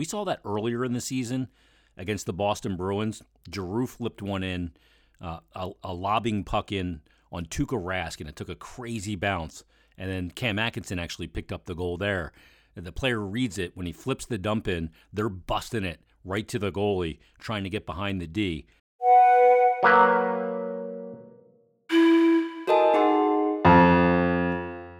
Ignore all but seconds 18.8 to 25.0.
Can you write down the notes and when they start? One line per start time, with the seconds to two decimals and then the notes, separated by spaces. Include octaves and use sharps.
19.00 B4 F#5
19.83 F#3 A#3 B4
21.91 E4
22.67 F#4 A4 A#4 D#5 G#5 A5
22.94 D#4 G#4 F#5 C6
23.65 F2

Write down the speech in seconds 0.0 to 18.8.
We saw that earlier in the season against the Boston Bruins. Giroux flipped one in, uh, a, a, lobbing puck in on Tuukka Rask, and it took a crazy bounce. And then Cam Atkinson actually picked up the goal there. The player reads it when he flips the dump in. They're busting it right to the goalie, trying to get behind the D.